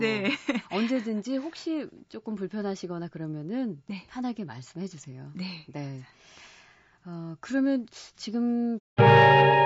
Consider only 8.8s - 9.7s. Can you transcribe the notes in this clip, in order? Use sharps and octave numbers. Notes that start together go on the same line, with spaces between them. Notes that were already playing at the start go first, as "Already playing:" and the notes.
C#3 G3 A#4 G#5 A#5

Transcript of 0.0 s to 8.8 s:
네. 언제든지 혹시 조금 불편하시거나 그러면은 네. 편하게 말씀해 주세요. 네. 네. 어, 그러면 지금